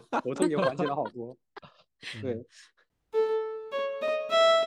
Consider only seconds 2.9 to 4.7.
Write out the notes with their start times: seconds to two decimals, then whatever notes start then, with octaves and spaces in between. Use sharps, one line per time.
3.14 A4
3.72 C#5
4.02 D#5
4.31 E5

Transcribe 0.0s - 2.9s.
头痛也缓解了好多。对，